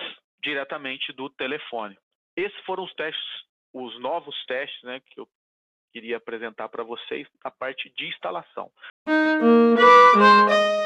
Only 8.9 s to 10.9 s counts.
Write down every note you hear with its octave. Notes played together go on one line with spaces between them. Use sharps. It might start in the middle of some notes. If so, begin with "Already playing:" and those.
D#4
A#3
B4 D6
G#3 C5
D#5